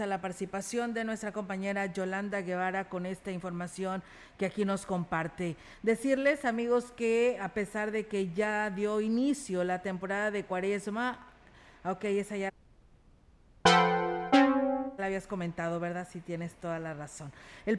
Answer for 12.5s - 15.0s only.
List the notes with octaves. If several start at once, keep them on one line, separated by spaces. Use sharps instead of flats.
F3 A4 B4 F#5 G5 C6
C4 C#4